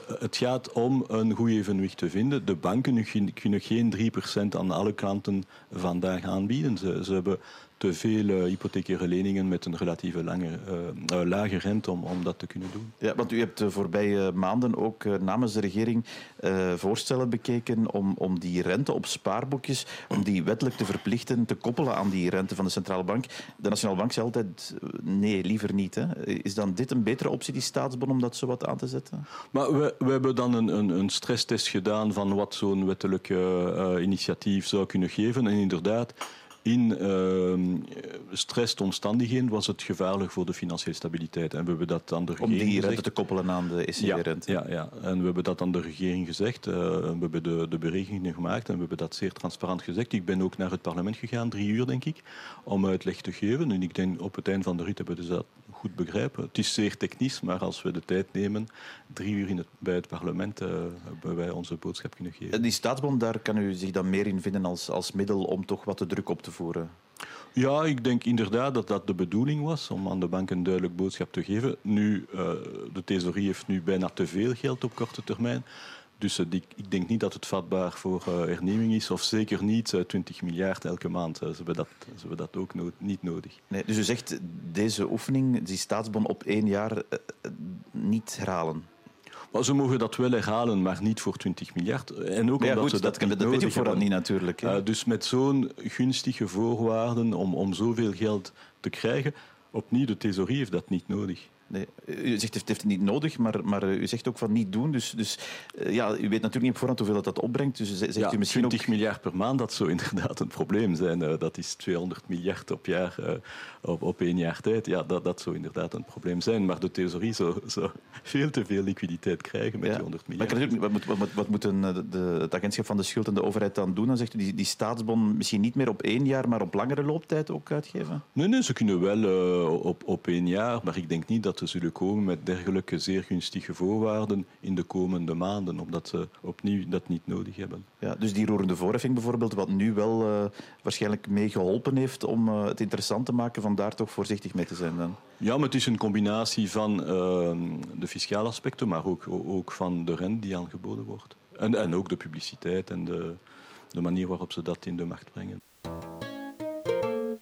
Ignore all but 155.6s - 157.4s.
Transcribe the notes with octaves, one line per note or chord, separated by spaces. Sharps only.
E2
E2
C#4
D#4
F3 A#4
A#3 A4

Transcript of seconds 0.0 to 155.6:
het gaat om een goed evenwicht te vinden. De banken kunnen geen 3% aan alle klanten vandaag aanbieden. Ze, ze hebben te veel uh, hypothecaire leningen met een relatief lange, uh, lage rente om, om dat te kunnen doen. Ja, want u hebt de voorbije maanden ook namens de regering voorstellen bekeken om, om die rente op spaarboekjes, om die wettelijk te verplichten, te koppelen aan die rente van de centrale bank. De Nationale Bank zei altijd nee, liever niet. Hè. Is dan dit een betere optie, die staatsbon, om dat zo wat aan te zetten? Maar we, we hebben dan een, een, een stresstest gedaan van wat zo'n wettelijk initiatief zou kunnen geven. En inderdaad, in uh, omstandigheden was het gevaarlijk voor de financiële stabiliteit. En we hebben dat aan de regering Om die rente te koppelen aan de ECB-rente. Ja, ja, ja, en we hebben dat aan de regering gezegd. Uh, we hebben de, de berekeningen gemaakt en we hebben dat zeer transparant gezegd. Ik ben ook naar het parlement gegaan, drie uur denk ik, om uitleg te geven. En ik denk op het eind van de rit hebben we dus dat goed begrijpen. Het is zeer technisch, maar als we de tijd nemen, drie uur in het, bij het parlement, uh, hebben wij onze boodschap kunnen geven. Die staatsbond, daar kan u zich dan meer in vinden als, als middel om toch wat de druk op te voeren? Ja, ik denk inderdaad dat dat de bedoeling was, om aan de bank een duidelijk boodschap te geven. Nu, uh, de thesorie heeft nu bijna te veel geld op korte termijn. Dus uh, die, ik denk niet dat het vatbaar voor uh, herneming is, of zeker niet 20 miljard elke maand. ze, hebben dat, ze hebben dat ook no niet nodig. Nee, dus u zegt deze oefening, die staatsbon op één jaar, niet herhalen? Maar ze mogen dat wel herhalen, maar niet voor 20 miljard. En ook ja, omdat goed, ze dat, dat, dat, weet je vooral niet natuurlijk. Uh, dus met zo'n gunstige voorwaarden om, om zoveel geld te krijgen, opnieuw, de thesorie heeft dat niet nodig. Nee, u zegt het heeft het niet nodig, maar, maar u zegt ook van niet doen. Dus, dus ja, u weet natuurlijk niet op voorhand hoeveel dat, dat opbrengt. Dus zegt ja, u misschien 20 ook... miljard per maand, dat zou inderdaad een probleem zijn. Dat is 200 miljard op jaar, op, op één jaar tijd. Ja, dat, dat zou inderdaad een probleem zijn. Maar de theorie zou, zou veel te veel liquiditeit krijgen met ja. die 100 miljard. Maar wat moet, wat, moet, wat moet een, de, het agentschap van de schuld en de overheid dan doen? Dan zegt u die, die staatsbon misschien niet meer op één jaar, maar op langere looptijd ook uitgeven? Nee, nee ze kunnen wel uh, op, op één jaar. Maar ik denk niet dat zullen komen met dergelijke zeer gunstige voorwaarden in de komende maanden, omdat ze opnieuw dat niet nodig hebben. Ja, dus die roerende voorheffing bijvoorbeeld, wat nu wel uh, waarschijnlijk mee geholpen heeft om uh, het interessant te maken, van daar toch voorzichtig mee te zijn dan? Ja, maar het is een combinatie van uh, de fiscale aspecten, maar ook, ook van de rente die aangeboden wordt. En, en ook de publiciteit en de, de manier waarop ze dat in de macht brengen.